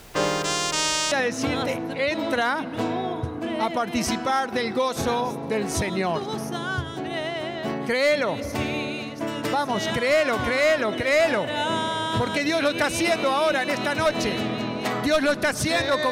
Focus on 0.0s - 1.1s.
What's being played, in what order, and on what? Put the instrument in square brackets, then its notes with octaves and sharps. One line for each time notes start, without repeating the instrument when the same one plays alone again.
[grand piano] D#3 G3 D4 G#4 C5 [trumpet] F4
[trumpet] F4
D#4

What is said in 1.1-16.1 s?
a decirte, entra a participar del gozo del Señor. Créelo. Vamos, créelo, créelo, créelo. Porque Dios lo está haciendo ahora, en esta noche. Dios lo está haciendo con